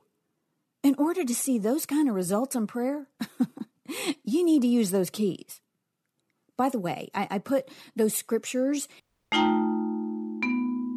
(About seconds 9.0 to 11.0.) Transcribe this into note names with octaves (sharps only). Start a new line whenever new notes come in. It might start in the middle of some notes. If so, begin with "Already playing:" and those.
A3 D#4 F4 G5 A#5
B3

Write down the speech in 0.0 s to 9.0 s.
In order to see those kind of results in prayer, you need to use those keys. By the way, I, I, put those scriptures